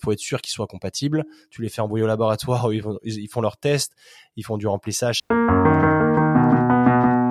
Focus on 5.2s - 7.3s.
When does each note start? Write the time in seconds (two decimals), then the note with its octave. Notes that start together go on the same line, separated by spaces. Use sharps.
5.30 A#3
5.48 F#2
5.65 D#3
5.83 D#3
6.00 A#3
6.17 D#3
6.35 B2
6.52 B2
6.70 B3
6.86 B2
7.04 B2